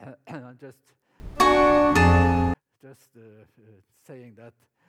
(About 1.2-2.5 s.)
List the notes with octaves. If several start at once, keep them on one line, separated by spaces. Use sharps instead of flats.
D4 F#4 G#5 C#6
F2 G#4 A5